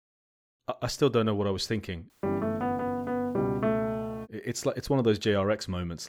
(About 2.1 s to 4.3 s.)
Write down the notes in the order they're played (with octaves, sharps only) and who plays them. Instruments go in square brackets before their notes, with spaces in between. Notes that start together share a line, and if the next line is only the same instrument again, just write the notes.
[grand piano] G1 F#2 E3 G3
A3
B3
B3
B3
C#2 B2 G3
A3